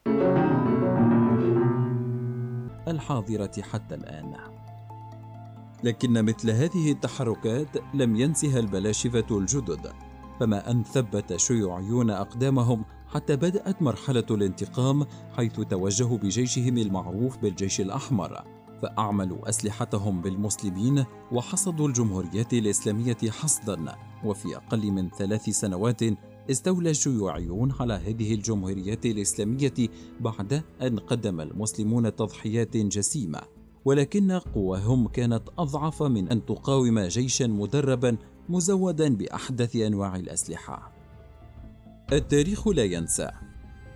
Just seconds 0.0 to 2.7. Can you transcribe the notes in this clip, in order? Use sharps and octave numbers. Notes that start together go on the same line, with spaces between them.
C#3 A3
F#3
C3
D#3
B2
G2
B2 A3
F#3
A#2 D#3
G2
B2 A3
F3
B2
C3